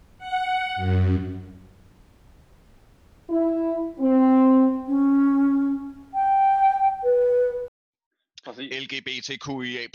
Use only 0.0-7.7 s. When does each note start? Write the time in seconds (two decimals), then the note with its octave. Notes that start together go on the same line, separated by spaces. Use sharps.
0.18 F#5
0.76 F#2
3.30 E4
3.99 C4
4.87 C#4
6.14 G5
7.03 B4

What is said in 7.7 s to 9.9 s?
Præcis. LGBTQIA+,